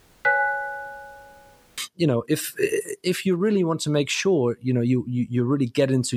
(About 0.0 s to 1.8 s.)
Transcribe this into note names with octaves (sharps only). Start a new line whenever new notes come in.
B4 C#5 G#5 F#6 B6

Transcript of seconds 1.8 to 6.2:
you know, if, if you really want to make sure, you know, you, you, you really get into